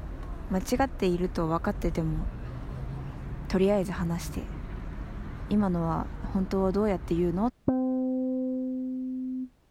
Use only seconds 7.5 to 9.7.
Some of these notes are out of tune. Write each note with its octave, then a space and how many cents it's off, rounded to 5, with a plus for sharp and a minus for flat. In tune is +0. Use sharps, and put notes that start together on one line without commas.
C4 -30